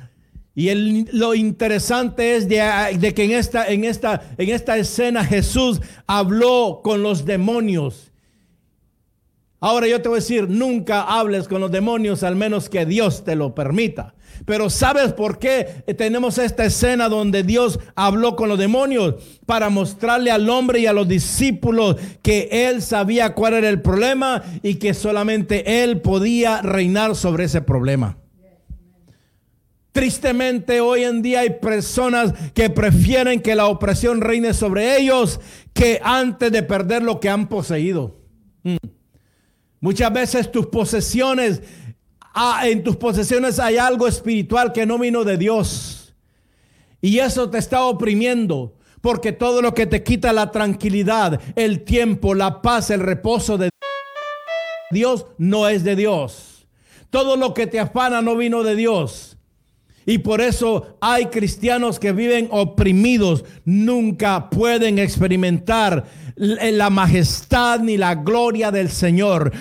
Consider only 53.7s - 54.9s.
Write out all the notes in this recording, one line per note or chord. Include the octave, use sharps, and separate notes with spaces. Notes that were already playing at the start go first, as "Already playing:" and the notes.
C#5
D5
E5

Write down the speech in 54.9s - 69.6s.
Dios, no es de Dios. Todo lo que te afana no vino de Dios. Y por eso hay cristianos que viven oprimidos, nunca pueden experimentar la majestad ni la gloria del Señor.